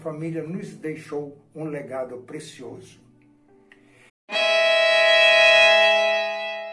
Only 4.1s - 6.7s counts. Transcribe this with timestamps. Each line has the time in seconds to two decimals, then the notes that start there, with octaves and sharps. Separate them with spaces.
4.30 G#3 E5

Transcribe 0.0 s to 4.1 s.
família nos deixou um legado precioso.